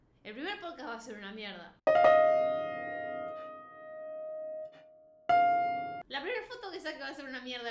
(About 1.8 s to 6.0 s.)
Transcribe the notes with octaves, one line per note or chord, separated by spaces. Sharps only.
D#5
F5
D#5
F5